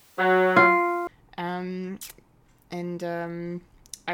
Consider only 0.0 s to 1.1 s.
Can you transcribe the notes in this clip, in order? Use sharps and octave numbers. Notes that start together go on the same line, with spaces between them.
F#3
F4